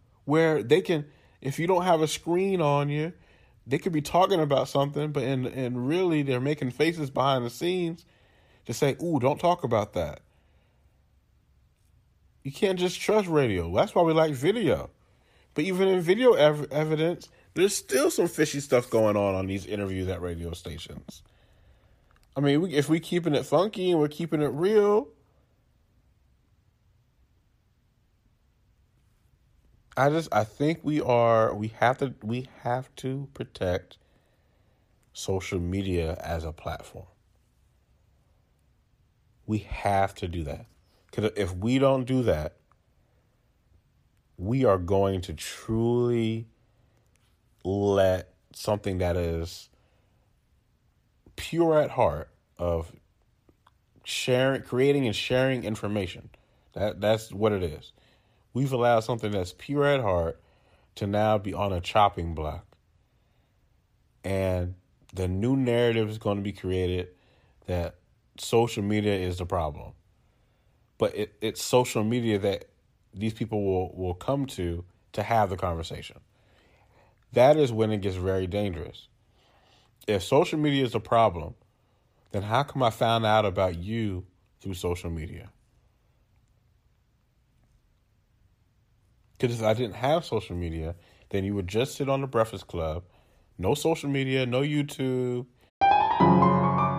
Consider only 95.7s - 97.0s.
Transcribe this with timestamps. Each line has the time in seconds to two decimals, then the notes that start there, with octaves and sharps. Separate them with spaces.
95.81 G5
95.91 G#5
96.00 A5
96.11 A#5
96.20 F#2 C#3 F3 B5
96.42 C6
96.63 C#6
96.78 D6